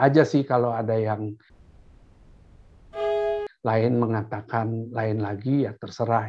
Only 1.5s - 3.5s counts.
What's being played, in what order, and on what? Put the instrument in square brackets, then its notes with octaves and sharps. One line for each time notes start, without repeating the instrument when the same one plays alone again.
[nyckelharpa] G#4 [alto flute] E5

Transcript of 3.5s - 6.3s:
lain mengatakan lain lagi ya terserah